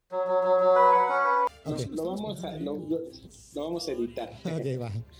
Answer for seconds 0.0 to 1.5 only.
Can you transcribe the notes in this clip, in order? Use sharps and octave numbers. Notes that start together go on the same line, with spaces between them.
F#3
F#3
F#3
F#3
B4
F#5
C#4
B4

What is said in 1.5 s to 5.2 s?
Okay. lo, vamos a, lo, lo, vamos a editar. Ok, va.